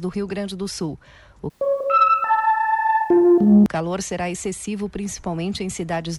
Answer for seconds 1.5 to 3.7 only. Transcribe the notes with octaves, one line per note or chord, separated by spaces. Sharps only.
C#5
E6
A5
F4
G#3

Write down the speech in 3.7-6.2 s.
calor será excessivo principalmente em cidades